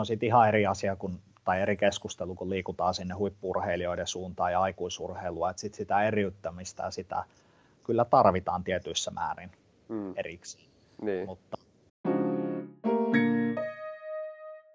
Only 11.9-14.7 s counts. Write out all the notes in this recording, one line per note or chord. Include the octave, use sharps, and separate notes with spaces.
C#3 F3 G#3 D4 D#4 F#4
A3 A#3 G4 A#4
A#2 D3 A#3 G#6 A#6 C#7
D#5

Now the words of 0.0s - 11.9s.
on sitten ihan eri asia kuin, tai eri keskustelu, kun liikutaan sinne huippurheilijoiden suuntaan ja aikuisurheilua, että sit sitä eriyttämistä ja sitä kyllä tarvitaan tietyissä määrin mm. erikseen. Niin. Mutta